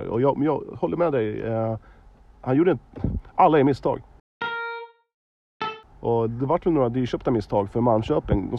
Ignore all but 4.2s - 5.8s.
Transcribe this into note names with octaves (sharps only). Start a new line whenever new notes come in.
A#4
A4